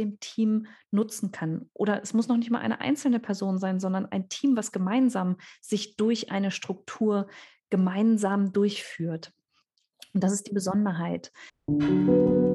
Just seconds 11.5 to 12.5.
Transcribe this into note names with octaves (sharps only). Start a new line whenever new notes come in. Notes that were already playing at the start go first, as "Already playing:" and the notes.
D3
F#3
B3
B3